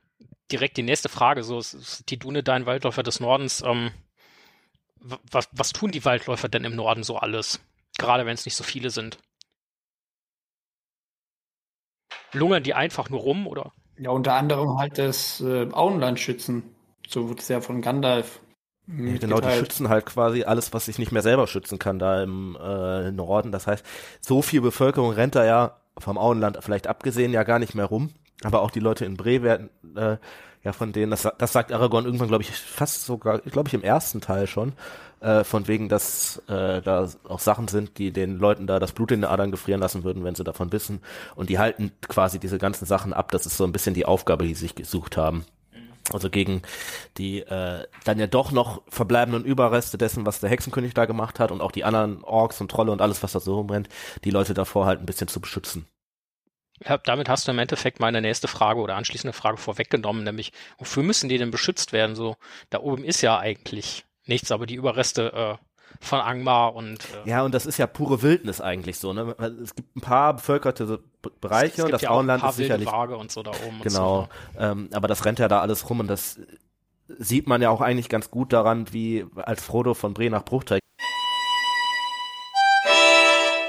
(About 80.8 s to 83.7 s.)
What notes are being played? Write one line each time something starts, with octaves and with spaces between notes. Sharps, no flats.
B5
G5
E4 G4 A#4 D5 E5